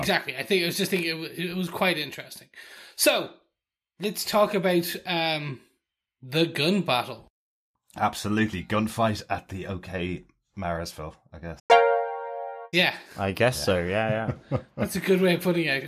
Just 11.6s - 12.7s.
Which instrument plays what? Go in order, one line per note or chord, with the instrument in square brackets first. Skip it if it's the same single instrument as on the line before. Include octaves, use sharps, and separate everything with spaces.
[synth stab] A#4 C#5 F5 G5 A#5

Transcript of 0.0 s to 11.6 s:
exactly. I think I was just thinking it was, it was quite interesting. So let's talk about um, the gun battle. Absolutely. Gunfight at the OK Marysville, I guess.